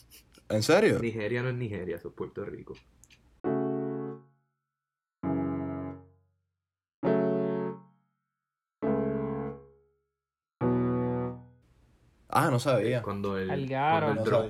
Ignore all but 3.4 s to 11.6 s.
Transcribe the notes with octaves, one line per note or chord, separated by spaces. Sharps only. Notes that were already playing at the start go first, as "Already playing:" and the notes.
C#3 A3 F#4
F#2 C#3 E3
C#3 F#3 A3
C#2 C#3 A3
E2 B2 F#3 B3